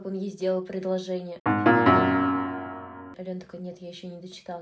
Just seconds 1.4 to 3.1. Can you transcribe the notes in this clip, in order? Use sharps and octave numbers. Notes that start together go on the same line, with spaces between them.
G#2
A#2
F#2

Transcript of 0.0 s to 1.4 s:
он ей сделал предложение?